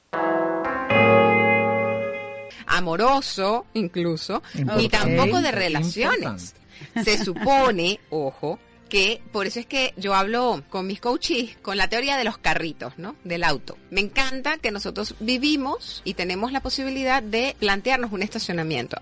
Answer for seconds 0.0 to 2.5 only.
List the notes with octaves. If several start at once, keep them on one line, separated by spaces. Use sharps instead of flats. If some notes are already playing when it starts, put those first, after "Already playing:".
G#2 E3 F#3
C4 C#4 C6
A2 F#3 A#3 G#4 C#5